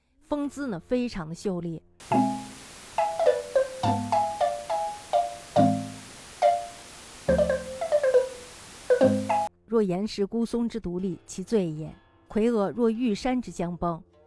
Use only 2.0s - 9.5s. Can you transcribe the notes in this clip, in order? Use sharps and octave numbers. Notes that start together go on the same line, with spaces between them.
B2 G#3 C4 E5 G#5
E5 G#5
E5
B4 D5
C5
G#2 G#3 B3 F5 A5
E5 G#5
D5 F5
E5 G#5
D5 F5
A2 E3 G#3 C4 D5 F5
D5 F5
D2 C3 F3 A3 C5
D5
C5
E5
D5
C5
B4
B4
G#2 G#3 C4 C5
E5 G#5